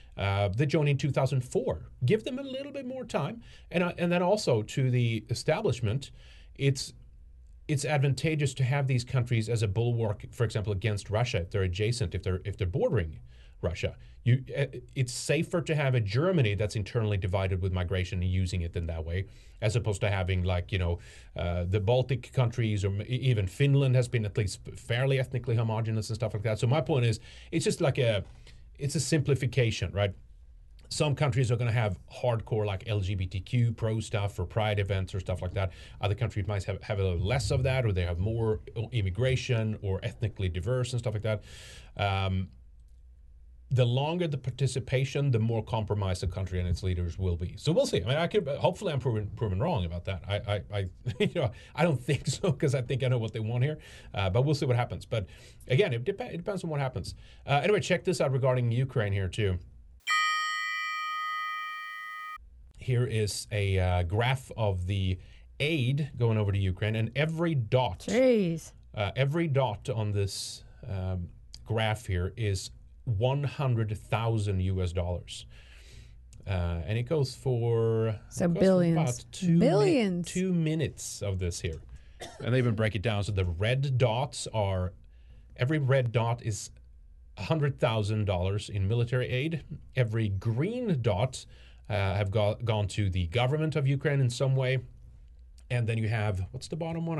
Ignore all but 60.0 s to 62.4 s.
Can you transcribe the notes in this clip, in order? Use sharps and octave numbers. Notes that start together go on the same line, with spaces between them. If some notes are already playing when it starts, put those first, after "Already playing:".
D#6 A#6 B6 D7 G7